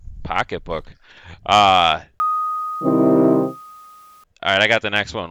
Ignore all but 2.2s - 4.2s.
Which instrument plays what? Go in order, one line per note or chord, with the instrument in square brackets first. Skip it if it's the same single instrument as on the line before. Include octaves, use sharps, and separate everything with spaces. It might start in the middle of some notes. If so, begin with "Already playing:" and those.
Already playing: [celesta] D#6
[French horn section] C3 D#3 G3 C4 E4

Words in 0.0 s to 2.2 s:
pocketbook. Uh,